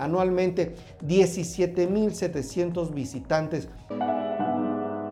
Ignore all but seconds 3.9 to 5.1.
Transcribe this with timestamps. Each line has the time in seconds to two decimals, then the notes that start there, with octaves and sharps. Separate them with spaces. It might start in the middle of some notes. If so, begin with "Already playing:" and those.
Already playing: G#2 G#3 B3 D5
4.01 F#5
4.08 E5
4.39 G#2 G#3 B3 F#5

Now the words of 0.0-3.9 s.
anualmente 17 mil 700 visitantes